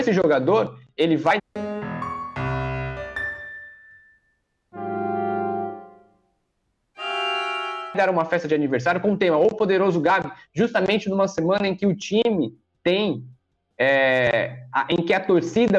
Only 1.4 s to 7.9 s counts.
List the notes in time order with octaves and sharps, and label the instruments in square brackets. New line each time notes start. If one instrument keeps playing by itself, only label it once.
[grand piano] G#3
E1
C#6
C2
D5
A6
[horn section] G#2 F#3 F4 G4
[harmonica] F#4 E5 [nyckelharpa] G4 F5 [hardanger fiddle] G5 G#5 [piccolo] F7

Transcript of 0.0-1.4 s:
esse jogador, ele vai